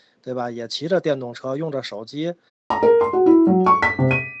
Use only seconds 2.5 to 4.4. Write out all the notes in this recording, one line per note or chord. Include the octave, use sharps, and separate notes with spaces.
A#5
A#4
C6
F#4
E4
F#3
C#6
B6
C3
D#7